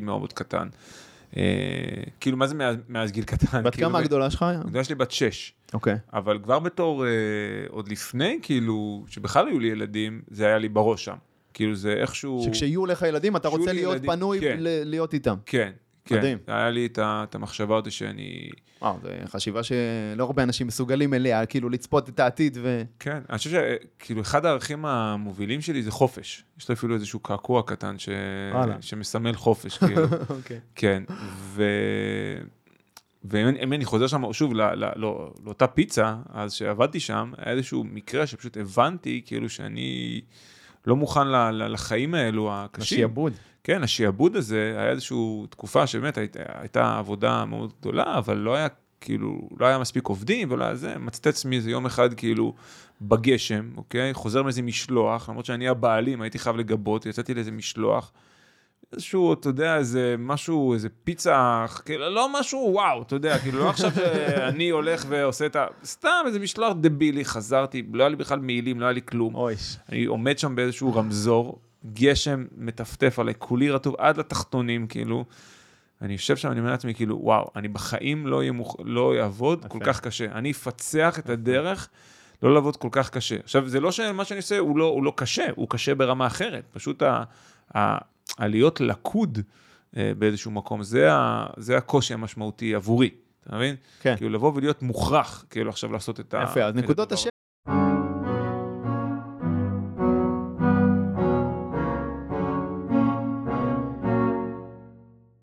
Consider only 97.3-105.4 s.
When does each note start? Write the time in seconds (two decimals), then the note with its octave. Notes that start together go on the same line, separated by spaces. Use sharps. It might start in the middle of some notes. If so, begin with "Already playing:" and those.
97.66 F#2 D3 G3 C#4
98.24 A#2 F#3 B3
98.82 A#2 A#3 C#4
99.40 G2 E3 B3
99.97 E2 B2 F#3 B3
100.56 G2 E3 G3 B3
101.13 E2 B2 F#3 C#4
101.71 C#2 C#3 E3 A#3 C#4
102.29 F#2 D3 F#3 C#4
102.87 A#2 A#3 C#4
103.44 C#2 B2 A#3 C#4
104.02 A#2 F#3 A#3 C#4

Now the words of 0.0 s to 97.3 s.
מאוד מאוד קטן. אה, כאילו, מה זה מאז, גיל קטן? בת כאילו, כמה הגדולה שלך? הגדולה שלי בת שש. אוקיי. אבל כבר בתור, אה, עוד לפני, כאילו, שבכלל היו לי ילדים, זה היה לי בראש שם. כאילו, זה איכשהו... שכשיהיו לך ילדים, אתה רוצה להיות פנוי כן. להיות איתם. כן, כן. מדהים. היה לי את, את המחשבה הזאת שאני... וואו, זו חשיבה שלא הרבה אנשים מסוגלים אליה, כאילו לצפות את העתיד ו... כן, אני חושב שכאילו אחד הערכים המובילים שלי זה חופש. יש לי אפילו איזשהו קעקוע קטן ש... שמסמל חופש, כאילו. אוקיי. כן, ו... ואם אני- אם אני חוזר שם, שוב, לא, לא, לא, לאותה פיצה, אז שעבדתי שם, היה איזשהו מקרה שפשוט הבנתי, כאילו, שאני לא מוכן לחיים האלו הקשים. השיעבוד. כן, השיעבוד הזה, היה איזושהי תקופה שבאמת הייתה, הייתה עבודה מאוד גדולה, אבל לא היה, כאילו, לא היה מספיק עובדים, ולא היה זה, מצאתי את עצמי איזה יום אחד, כאילו, בגשם, אוקיי? חוזר מאיזה משלוח, למרות שאני הבעלים, הייתי חייב לגבות, יצאתי לאיזה משלוח. איזשהו, אתה יודע, איזה משהו, איזה פיצה, כאילו, לא משהו וואו, אתה יודע, כאילו, לא עכשיו שאני הולך ועושה את ה... סתם איזה משלוח דבילי, חזרתי, לא היה לי בכלל מעילים, לא היה לי כלום. אוי. אני עומד שם באיזשהו רמזור, גשם מטפטף עליי, כולי רטוב עד לתחתונים, כאילו. אני יושב שם, אני אומר לעצמי, כאילו, וואו, אני בחיים לא, יהיה מוכ... לא אעבוד כל כך קשה. אני אפצח את הדרך לא לעבוד כל כך קשה. עכשיו, זה לא שמה שאני עושה הוא לא, הוא לא קשה, הוא קשה ברמה אחרת. פשוט ה... ה... הלהיות לכוד אה, באיזשהו מקום, זה, ה... זה הקושי המשמעותי עבורי. אתה מבין? כן. כאילו לבוא ולהיות מוכרח, כאילו עכשיו לעשות את ה... יפה, אז נקודות הדבר הזה.